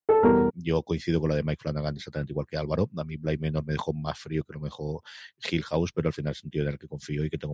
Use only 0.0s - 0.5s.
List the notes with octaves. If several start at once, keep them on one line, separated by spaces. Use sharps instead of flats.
A4
E2 B2 G3 A#4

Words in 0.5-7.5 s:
Yo coincido con la de Mike Flanagan exactamente igual que Álvaro. A mí Blind Menor me dejó más frío que no me dejó Hill House, pero al final es un tío en el que confío y que tengo